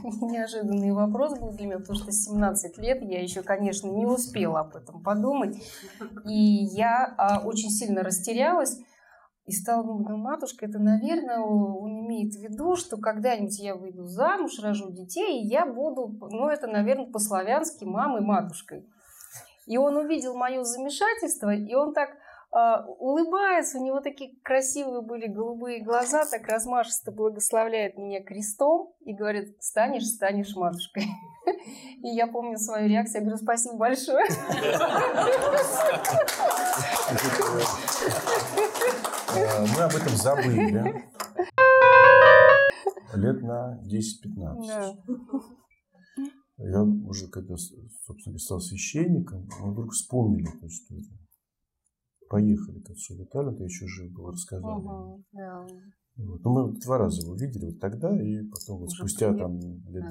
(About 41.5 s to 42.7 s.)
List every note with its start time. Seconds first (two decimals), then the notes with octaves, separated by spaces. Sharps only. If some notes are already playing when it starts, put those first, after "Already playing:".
41.58 C5
41.82 B4
41.92 C5
42.04 C#5
42.22 D#5
42.26 D5
42.49 C#5